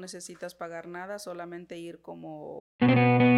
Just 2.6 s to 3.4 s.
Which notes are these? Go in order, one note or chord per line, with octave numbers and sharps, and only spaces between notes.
B2 B3
C4
B3
B3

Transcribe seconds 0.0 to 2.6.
necesitas pagar nada, solamente ir como